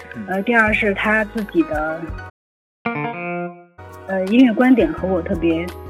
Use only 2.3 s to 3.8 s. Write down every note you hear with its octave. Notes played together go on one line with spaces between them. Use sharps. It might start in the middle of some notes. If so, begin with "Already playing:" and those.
A#3
D3
A#3
F3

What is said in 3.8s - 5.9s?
呃音乐观点和我特别